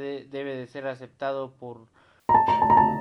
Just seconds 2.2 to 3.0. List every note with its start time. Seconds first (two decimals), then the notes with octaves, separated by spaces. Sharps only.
2.29 A#5
2.34 A5
2.48 A#5
2.62 A5
2.70 A#5
2.77 A5